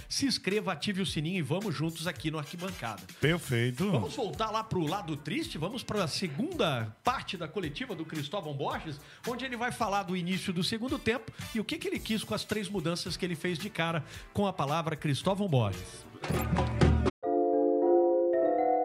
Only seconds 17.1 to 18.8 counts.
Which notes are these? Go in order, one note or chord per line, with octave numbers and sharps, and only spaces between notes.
D4 F4 A4 C5 F5
D4 F4 A4 C5
F4 G#4 C5 F#5
F4 G#4 C5
E5
D#4 G4 B4 D5 F5
F#5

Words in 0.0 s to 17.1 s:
Se inscreva, ative o sininho e vamos juntos aqui no Arquibancada. Perfeito. Vamos voltar lá pro lado triste, vamos para a segunda parte da coletiva do Cristóvão Borges, onde ele vai falar do início do segundo tempo e o que, que ele quis com as três mudanças que ele fez de cara com a palavra Cristóvão Borges.